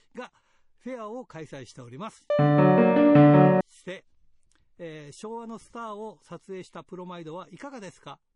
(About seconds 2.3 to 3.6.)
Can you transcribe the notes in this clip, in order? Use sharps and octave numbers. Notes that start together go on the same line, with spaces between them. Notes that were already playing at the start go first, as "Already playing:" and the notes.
Already playing: D5
D3
F#3
A#3
D4
D3
F#3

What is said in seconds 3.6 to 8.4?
して、えー昭和のスターを撮影したプロマイドはいかがですか？